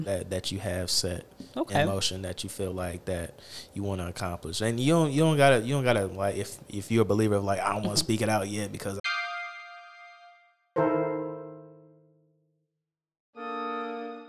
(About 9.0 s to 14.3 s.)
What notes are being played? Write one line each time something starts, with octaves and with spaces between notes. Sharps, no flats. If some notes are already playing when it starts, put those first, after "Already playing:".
F5 D6 D#6 G6 C7
D#3 E4 A4 A#4 C5
A#3 D4 A4 D#6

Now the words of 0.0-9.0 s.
that that you have set Okay. in motion that you feel like that you want to accomplish, and you don't you don't gotta you don't gotta like if if you're a believer of like I don't want to speak it out yet because